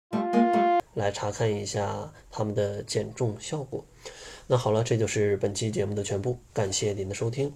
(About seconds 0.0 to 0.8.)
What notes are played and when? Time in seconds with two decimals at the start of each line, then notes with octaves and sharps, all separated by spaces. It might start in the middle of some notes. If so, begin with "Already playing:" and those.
0.13 G3 A3 F4
0.33 G#3 A#3
0.53 G3 A3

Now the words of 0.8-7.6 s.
来查看一下他们的减重效果。那好了，这就是本期节目的全部。感谢您的收听。